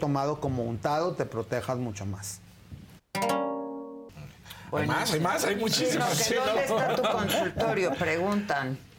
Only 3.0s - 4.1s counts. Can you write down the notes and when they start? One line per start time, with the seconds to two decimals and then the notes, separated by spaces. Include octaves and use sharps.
3.15 G3
3.22 A#3
3.29 C#4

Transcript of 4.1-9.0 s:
hay más, hay más, hay muchísimas. No, que ¿Dónde está tu consultorio? Preguntan.